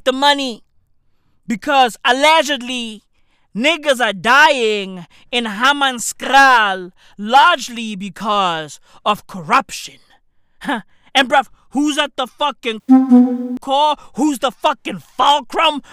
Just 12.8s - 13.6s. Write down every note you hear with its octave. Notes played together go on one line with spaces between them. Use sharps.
C4
B3